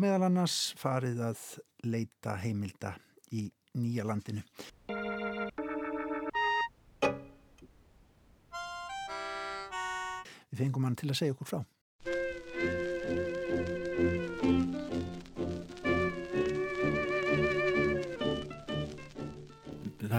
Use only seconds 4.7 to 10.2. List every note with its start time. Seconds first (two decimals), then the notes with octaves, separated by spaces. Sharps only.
4.89 G#3 A#4 F5
5.58 D4 D#4 A4
6.35 G#4 A#5
7.03 C#4 G#4 B4 C#5 D5 G#5
8.53 F5 C6
8.89 G5
9.08 G3 E4
9.72 F#4 A#5